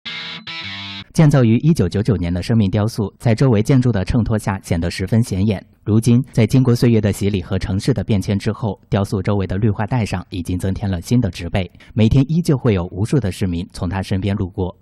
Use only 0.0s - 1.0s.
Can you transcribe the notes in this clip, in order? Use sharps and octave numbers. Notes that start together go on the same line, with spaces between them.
E3 A#3
E3 E4
G2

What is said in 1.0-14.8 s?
建造于一九九九年的生命雕塑，在周围建筑的衬托下显得十分显眼。如今，在经过岁月的洗礼和城市的变迁之后，雕塑周围的绿化带上已经增添了新的植被，每天依旧会有无数的市民从他身边路过。